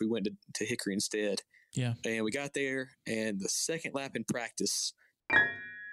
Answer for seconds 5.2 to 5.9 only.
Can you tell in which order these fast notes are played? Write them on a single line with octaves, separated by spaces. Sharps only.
D7 A#6 G#6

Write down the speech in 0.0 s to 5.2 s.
We went to, to Hickory instead. Yeah, and we got there, and the second lap in practice,